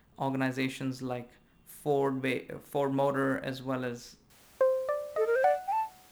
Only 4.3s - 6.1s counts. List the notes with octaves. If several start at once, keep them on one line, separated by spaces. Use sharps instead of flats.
C5
D5
A4 D#5
A#4
C5
D5 F#5
G5
A5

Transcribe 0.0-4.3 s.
organizations like Ford, Ford Motor, as well as